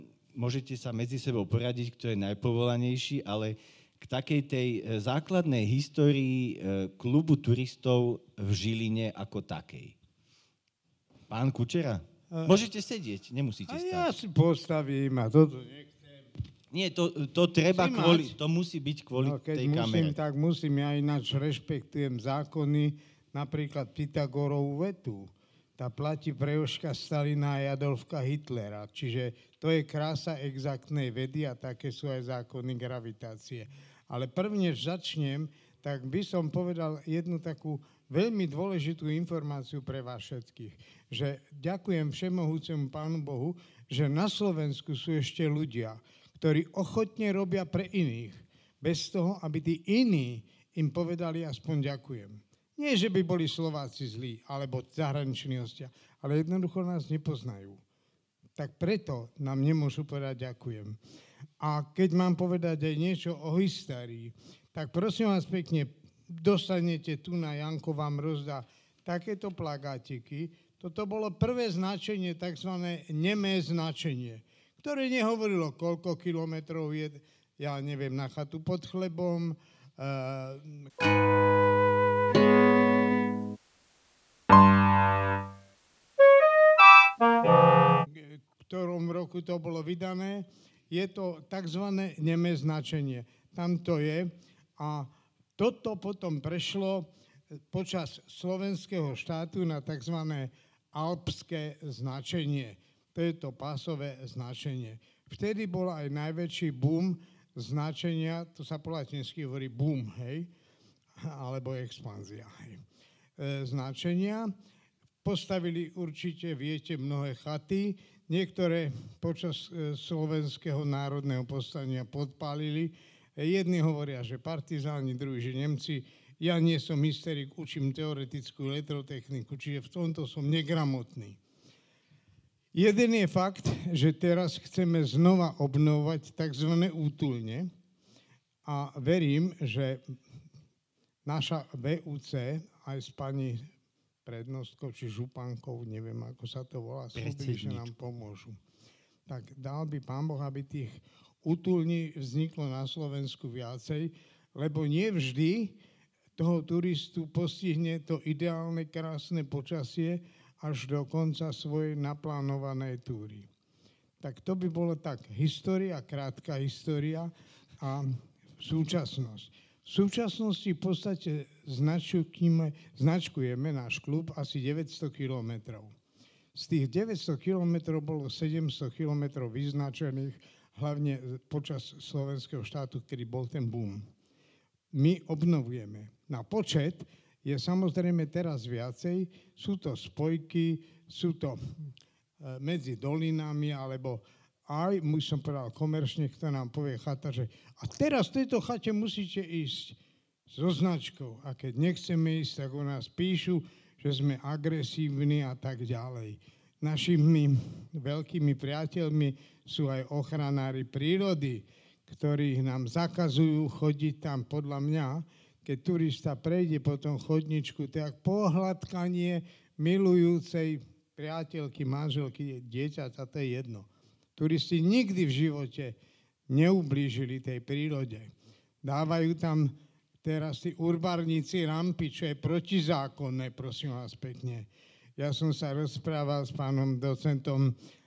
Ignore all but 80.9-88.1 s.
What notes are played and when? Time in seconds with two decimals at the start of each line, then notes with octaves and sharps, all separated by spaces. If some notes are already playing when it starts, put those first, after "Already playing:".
81.00 G#2 B4 F#5 G#5
82.35 G#3 B3 C#5
84.49 G2 C6
86.18 C#5
86.40 D#5
86.78 G5 B5 D6 E6
87.19 A#3
87.43 G#2 C#3 E3 F3